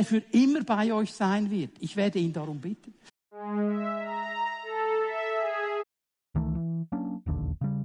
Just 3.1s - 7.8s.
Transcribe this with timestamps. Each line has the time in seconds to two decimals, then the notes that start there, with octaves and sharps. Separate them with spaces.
3.31 G#3
3.66 E5
4.00 A#5
4.63 A4
5.01 E5
5.34 G#4
6.35 C#2 D#3 E3 A3
6.55 E3
6.92 F#3 A#3 C#4 D4
7.26 E1 A#1 D#2 D3
7.61 C#3 G3